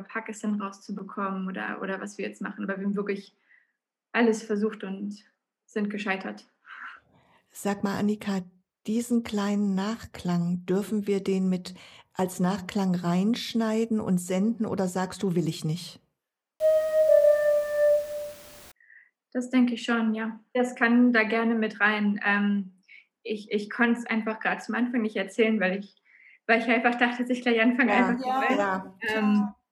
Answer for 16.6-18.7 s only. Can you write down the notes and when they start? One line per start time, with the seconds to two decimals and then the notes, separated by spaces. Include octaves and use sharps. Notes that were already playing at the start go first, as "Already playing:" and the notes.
Already playing: D#5
17.08 D5
17.22 D5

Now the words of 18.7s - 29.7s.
Das denke ich schon, ja. Das kann da gerne mit rein. Ähm, ich ich konnte es einfach gerade zum Anfang nicht erzählen, weil ich, weil ich einfach dachte, dass ich gleich anfange, ja, einfach ja, ja, ähm,